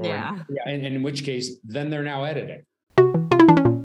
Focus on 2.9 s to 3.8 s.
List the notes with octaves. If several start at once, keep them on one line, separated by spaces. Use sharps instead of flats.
C3 F#4
E3
C3 F4
E4
E3 D4
C#4
A#2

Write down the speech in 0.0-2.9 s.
Or, Yeah. And, and in which case, then they're now editing